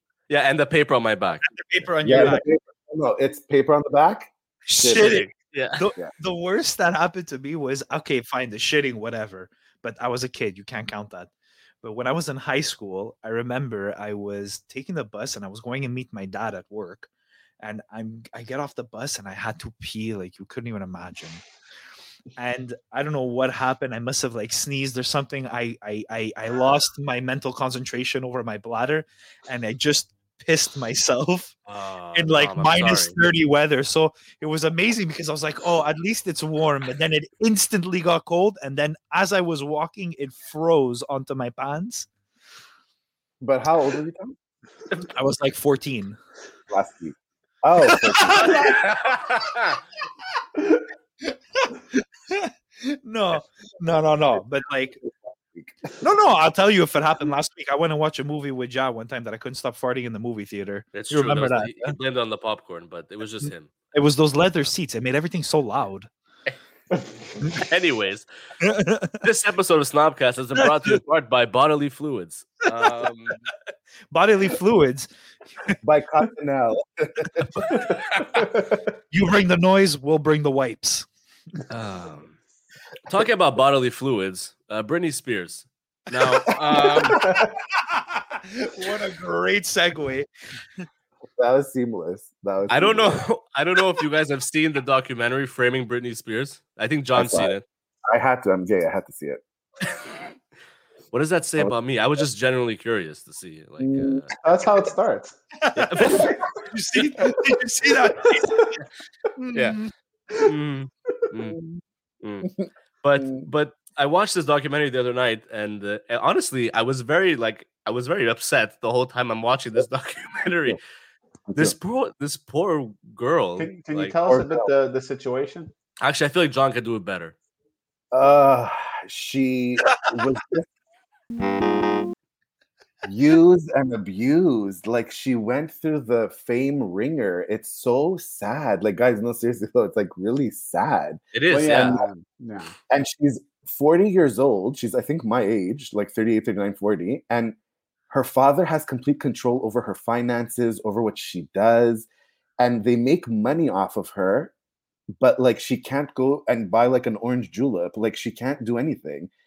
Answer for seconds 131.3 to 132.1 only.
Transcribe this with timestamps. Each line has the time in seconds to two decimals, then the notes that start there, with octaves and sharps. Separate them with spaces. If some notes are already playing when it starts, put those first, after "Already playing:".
Already playing: A#3
131.40 G2 G3
131.61 G#2 F4
131.81 G#2 F4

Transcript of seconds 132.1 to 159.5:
used and abused. Like she went through the fame ringer. It's so sad. Like guys, no seriously though, it's like really sad. It is, Well, yeah. yeah. yeah. And she's 40 years old. She's I think my age, like 38, 39, 40. And her father has complete control over her finances, over what she does, and they make money off of her. But like she can't go and buy like an orange julep. Like she can't do anything.